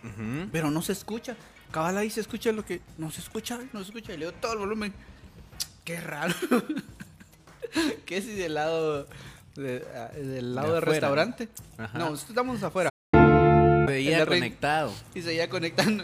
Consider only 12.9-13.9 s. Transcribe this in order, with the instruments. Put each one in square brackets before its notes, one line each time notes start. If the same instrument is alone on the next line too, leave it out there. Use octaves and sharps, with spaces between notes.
[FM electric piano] D#2 D3 A3 [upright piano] F4 A4